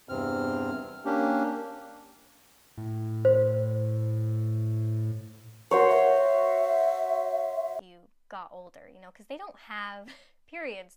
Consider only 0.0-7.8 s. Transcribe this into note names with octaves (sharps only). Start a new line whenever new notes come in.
E2 G2 C3 C4 F6
A#3 C#4 D4 G4
A2
C5
F#4 A#4 C5 C#5
E5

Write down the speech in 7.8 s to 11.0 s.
you got older? You know, because they don't have periods